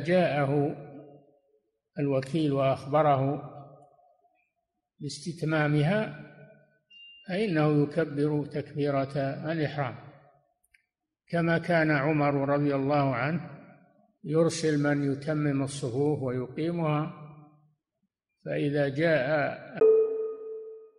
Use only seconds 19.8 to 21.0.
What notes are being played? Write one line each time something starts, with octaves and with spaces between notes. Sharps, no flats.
A4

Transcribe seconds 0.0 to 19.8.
جاءه الوكيل وأخبره باستتمامها فإنه يكبر تكبيرة الإحرام. كما كان عمر رضي الله عنه يرسل من يتمم الصفوف ويقيمها فإذا جاء